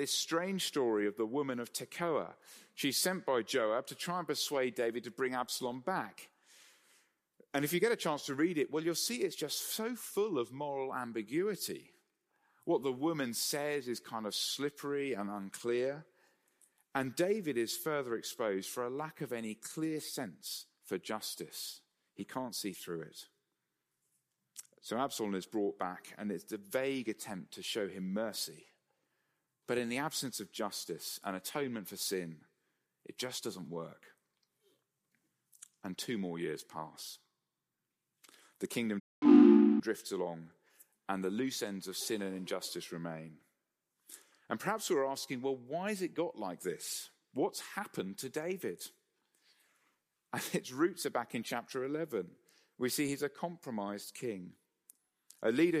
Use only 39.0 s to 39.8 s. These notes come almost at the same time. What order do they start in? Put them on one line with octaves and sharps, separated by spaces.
D4 B3 F4 A3